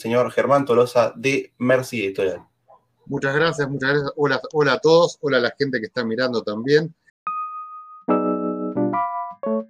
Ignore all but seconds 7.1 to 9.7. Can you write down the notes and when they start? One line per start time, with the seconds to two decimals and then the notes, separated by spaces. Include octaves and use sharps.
7.27 D#6
8.08 F#3 B3 D#4 G#4 D5 E6
8.75 B2 G3 D4 F4
8.93 F5 B5 D6
9.43 A3 C#5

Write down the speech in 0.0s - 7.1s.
señor Germán Tolosa de Mercy Editorial. Muchas gracias, muchas gracias. Hola, hola a todos, hola a la gente que está mirando también,